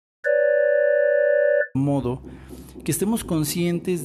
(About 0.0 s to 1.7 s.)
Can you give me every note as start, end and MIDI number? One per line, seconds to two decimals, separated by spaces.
0.24 1.60 71
0.24 1.60 73
0.24 1.60 74